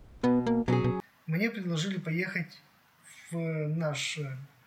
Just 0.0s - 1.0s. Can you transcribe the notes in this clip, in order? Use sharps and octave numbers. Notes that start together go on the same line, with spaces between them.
B2 B3
A#3
B2 F#3 C#4 G#4
B2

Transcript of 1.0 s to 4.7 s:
Мне предложили поехать в наш э,